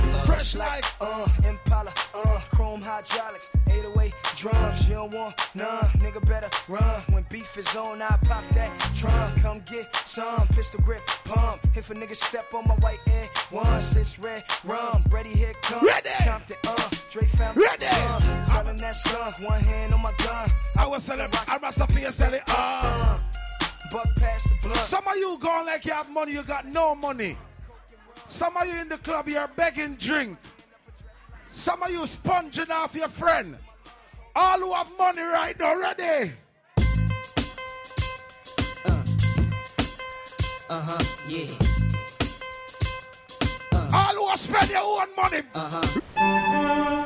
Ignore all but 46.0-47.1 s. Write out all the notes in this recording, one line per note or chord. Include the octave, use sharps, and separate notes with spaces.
G3 A5
D4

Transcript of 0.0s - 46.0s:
Fresh like uh Impala, uh chrome hydraulics, 808 drums. You don't want none, nigga better run. When beef is on, I pop that trunk. Come get some pistol grip pump. If a nigga step on my white air once, it's red rum. Ready here come. Ready. Compton, uh, Dre family. Ready. Sons, selling that skunk, one hand on my gun. I was selling, I must have been selling, uh. Buck past the blood. Some of you going like you have money, you got no money. Some of you in the club, you're begging drink. Some of you sponging off your friend. All who have money right now, ready? Uh. Uh huh, yeah. Uh. All who spend your own money uh-huh.